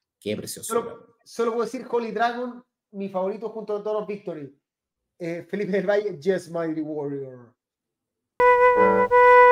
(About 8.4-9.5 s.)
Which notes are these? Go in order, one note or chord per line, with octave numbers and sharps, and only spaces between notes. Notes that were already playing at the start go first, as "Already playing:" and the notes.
Already playing: B4
A2 G3
B4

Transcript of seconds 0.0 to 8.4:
Qué preciosa. Solo, solo puedo decir Holy Dragon, mi favorito junto a Dawn of Victory. Eh, Felipe del Valle, Yes, Mighty Warrior.